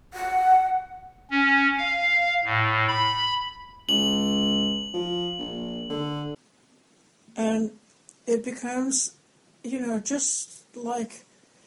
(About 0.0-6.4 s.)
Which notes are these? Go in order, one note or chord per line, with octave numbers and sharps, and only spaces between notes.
F#5
C#4
F5
A2
B5
C#2 F#7
F3
A#1
D3